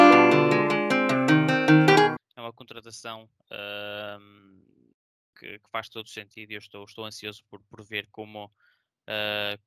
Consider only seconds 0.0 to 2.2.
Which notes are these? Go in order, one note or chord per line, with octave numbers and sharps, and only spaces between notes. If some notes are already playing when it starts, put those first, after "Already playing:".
Already playing: G3 D4 F4
B2
D3
G#3
G#3
C4
C3
D#3
C4
D#3
B2 G4
G#4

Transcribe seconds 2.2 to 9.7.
é uma contratação uh, que, que, faz todo sentido e eu estou, estou ansioso por, por ver como, uh,